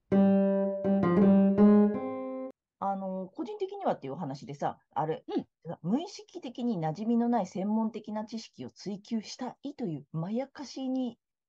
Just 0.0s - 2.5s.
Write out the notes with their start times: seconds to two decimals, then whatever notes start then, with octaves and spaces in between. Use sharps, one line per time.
0.12 G3
0.84 G3
1.03 F3
1.17 G#3
1.22 G3
1.58 G#3
1.94 C4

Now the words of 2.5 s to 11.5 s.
あの、個人的にはっていう話でさ、あれ、うん、無意識的に馴染みのない専門的な知識を追求したいというまやかしに